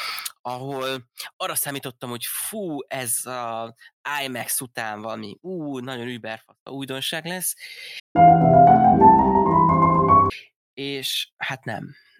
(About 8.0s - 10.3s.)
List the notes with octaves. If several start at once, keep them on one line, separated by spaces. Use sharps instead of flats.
E3 F5
F#5
C3 E5
F5
A3 F#5
G5
C2
A5
G3 A#5
A#5
E3 C6
B5
C4 C6
C6
G2 C6
C#6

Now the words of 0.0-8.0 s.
ahol arra számítottam, hogy fú, ez a IMAX után valami, ú, nagyon überfaszta újdonság lesz,